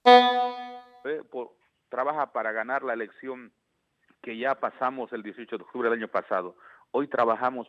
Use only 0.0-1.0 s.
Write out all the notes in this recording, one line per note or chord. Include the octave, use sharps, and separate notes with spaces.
B3